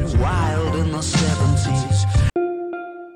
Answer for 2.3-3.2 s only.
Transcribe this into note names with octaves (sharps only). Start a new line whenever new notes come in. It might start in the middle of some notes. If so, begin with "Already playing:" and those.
F4
F4